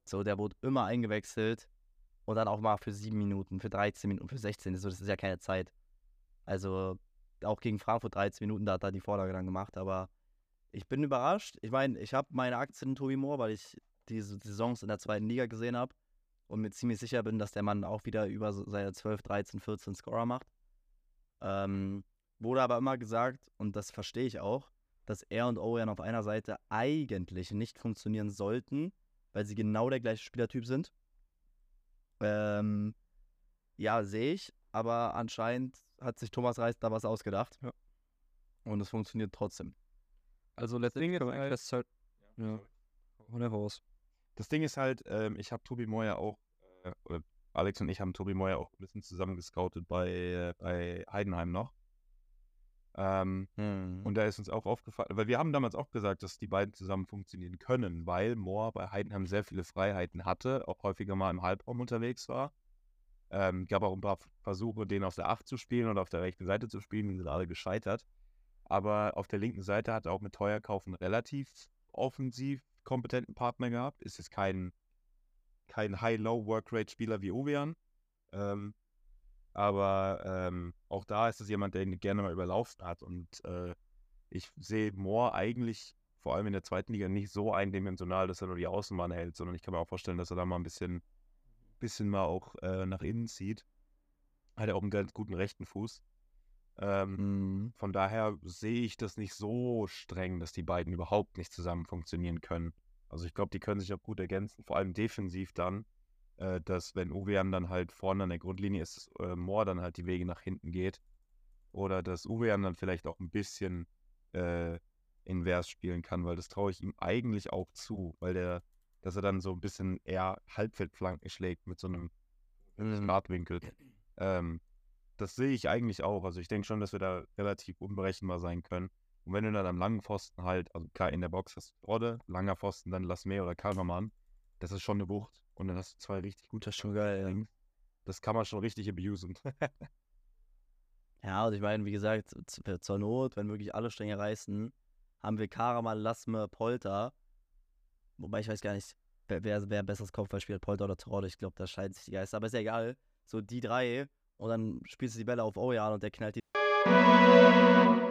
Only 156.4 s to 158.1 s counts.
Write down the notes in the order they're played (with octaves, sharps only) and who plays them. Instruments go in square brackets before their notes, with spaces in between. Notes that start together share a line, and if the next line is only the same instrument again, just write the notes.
[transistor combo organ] G#4 D5
[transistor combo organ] F#3 A#3 B3 [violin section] B4 C#5 E5